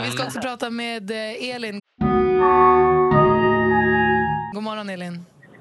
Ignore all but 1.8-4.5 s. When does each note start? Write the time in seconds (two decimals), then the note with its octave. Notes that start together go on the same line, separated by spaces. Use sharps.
2.01 D#2 B3 F#4
2.40 C#5 A5 C#6
3.11 D#2 A2 G#4 D#5 A#5
3.69 G#5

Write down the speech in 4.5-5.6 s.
God morgon Elin.